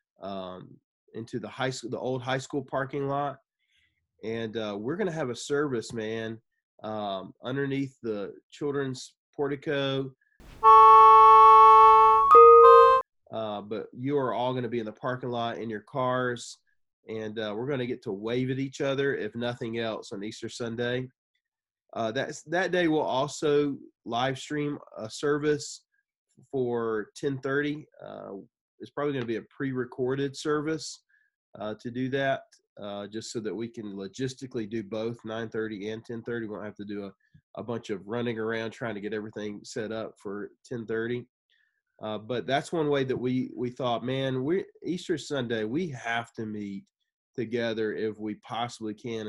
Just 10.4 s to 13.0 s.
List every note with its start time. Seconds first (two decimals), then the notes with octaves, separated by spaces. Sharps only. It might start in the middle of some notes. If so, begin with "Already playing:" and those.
10.64 A4 C#6
12.31 A#4 D#6
12.64 C5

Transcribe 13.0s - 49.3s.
Uh, but you are all going to be in the parking lot in your cars and uh, we're going to get to wave at each other, if nothing else, on Easter Sunday. Uh, that's that day we'll also live stream a service for 10:30. Uh, it's probably going to be a pre-recorded service uh, to do that, uh, just so that we can logistically do both 9:30 and 10:30. We won't have to do a, a bunch of running around trying to get everything set up for 10:30. Uh, but that's one way that we we thought, man, we Easter Sunday we have to meet together if we possibly can.